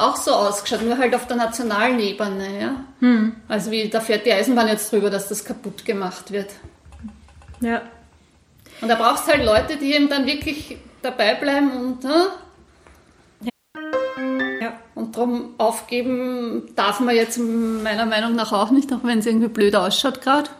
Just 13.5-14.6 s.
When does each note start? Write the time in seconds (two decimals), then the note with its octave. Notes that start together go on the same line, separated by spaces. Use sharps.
13.75 D#4 D#5
13.93 C5 E6
14.17 C4 G#6 C#7
14.39 G4 A6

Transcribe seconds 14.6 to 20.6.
ja. und darum aufgeben darf man jetzt meiner Meinung nach auch nicht, auch wenn es irgendwie blöd ausschaut gerade.